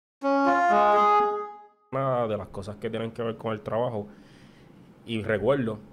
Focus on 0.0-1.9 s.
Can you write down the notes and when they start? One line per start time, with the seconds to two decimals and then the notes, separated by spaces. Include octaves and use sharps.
0.23 C#4
0.46 F4
0.70 G#3
0.93 G#4